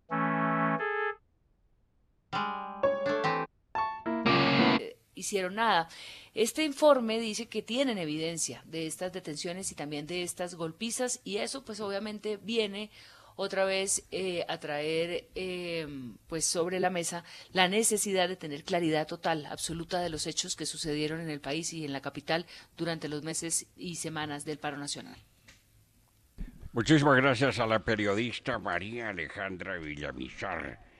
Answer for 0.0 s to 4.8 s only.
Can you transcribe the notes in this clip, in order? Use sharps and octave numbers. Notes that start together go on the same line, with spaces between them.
E3 A3 C#4
G#4 A4
G3 G#3
C#5
A3 D4
E3 C4 G4
A5 C#6
A#3 E4
C#2 A#2 A#3 C#4 D6
A2 B3 E4